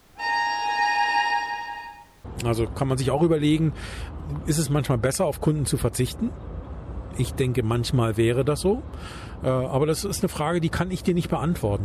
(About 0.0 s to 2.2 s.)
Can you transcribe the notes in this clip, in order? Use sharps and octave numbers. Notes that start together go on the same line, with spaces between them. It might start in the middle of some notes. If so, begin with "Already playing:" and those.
G#5 A#5